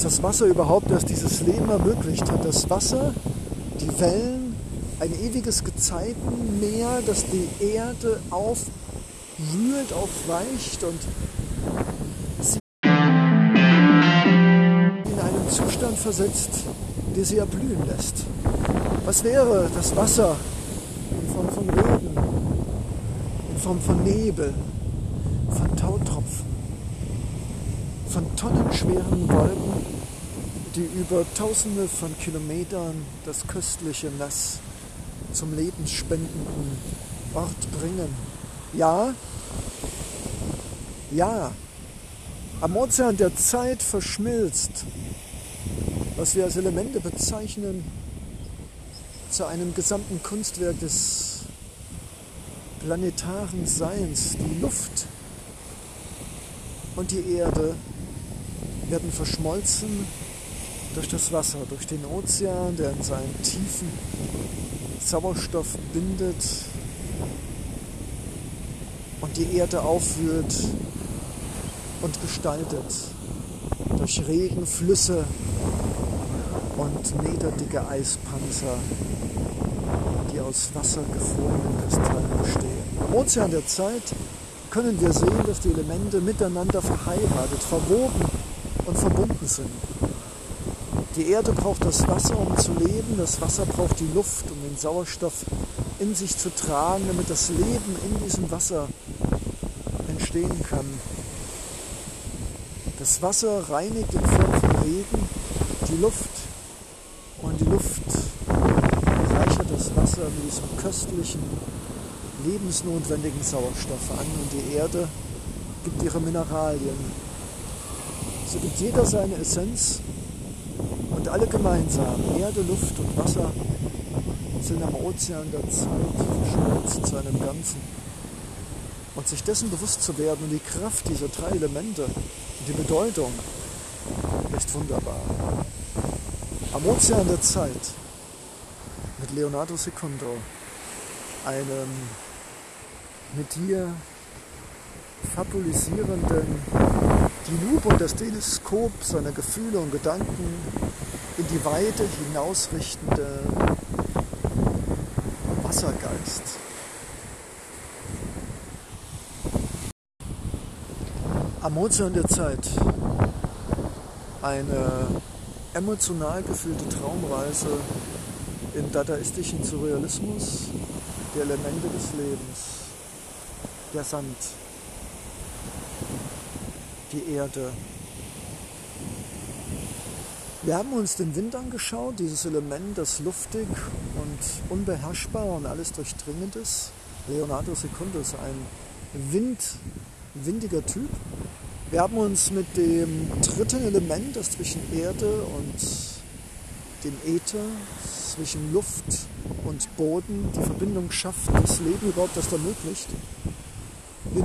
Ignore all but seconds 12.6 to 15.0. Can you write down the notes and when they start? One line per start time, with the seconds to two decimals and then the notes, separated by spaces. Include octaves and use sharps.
12.85 D3 E3
13.08 C3
13.31 A2
13.55 C3 F3
13.71 E3
13.78 D3
13.90 E3
14.02 F3
14.25 F3 G3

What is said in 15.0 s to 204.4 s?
in einen Zustand versetzt, der sie erblühen lässt. Was wäre das Wasser in Form von Regen, in Form von Nebel, von Tautropfen, von tonnenschweren Wolken, die über tausende von Kilometern das köstliche Nass zum lebensspendenden Ort bringen. Ja, ja, am Ozean der Zeit verschmilzt, was wir als Elemente bezeichnen, zu einem gesamten Kunstwerk des planetaren Seins. Die Luft und die Erde werden verschmolzen durch das Wasser, durch den Ozean, der in seinen Tiefen Sauerstoff bindet und die Erde aufwühlt und gestaltet durch Regen, Flüsse und meterdicke Eispanzer, die aus wassergefrorenen Kristallen bestehen. Am Ozean der Zeit können wir sehen, dass die Elemente miteinander verheiratet, verwoben und verbunden sind. Die Erde braucht das Wasser, um zu leben. Das Wasser braucht die Luft, um den Sauerstoff in sich zu tragen, damit das Leben in diesem Wasser entstehen kann. Das Wasser reinigt in Form von Regen die Luft und die Luft reichert das Wasser mit diesem köstlichen, lebensnotwendigen Sauerstoff an und die Erde gibt ihre Mineralien. So gibt jeder seine Essenz und alle gemeinsam, Erde, Luft und Wasser, sind am Ozean der Zeit verschmolzen zu einem Ganzen. Und sich dessen bewusst zu werden und die Kraft dieser drei Elemente die Bedeutung ist wunderbar. Am Ozean der Zeit mit Leonardo Secundo, einem mit dir fabulisierenden, die und das Teleskop seiner Gefühle und Gedanken in die Weite hinausrichtende Wassergeist. Am Ozean der Zeit eine emotional gefüllte Traumreise im dadaistischen Surrealismus der Elemente des Lebens, der Sand, die Erde. Wir haben uns den Wind angeschaut, dieses Element, das luftig und unbeherrschbar und alles durchdringend ist. Leonardo Secundus, ein Wind, windiger Typ. Wir haben uns mit dem dritten Element, das zwischen Erde und dem Äther, zwischen Luft und Boden die Verbindung schafft, das Leben überhaupt erst ermöglicht. Wir